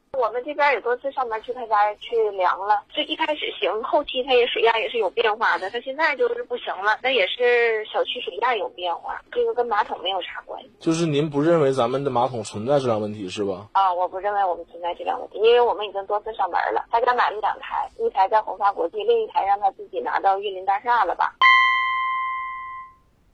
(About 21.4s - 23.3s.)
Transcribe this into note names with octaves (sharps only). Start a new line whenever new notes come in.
C6 B6 C7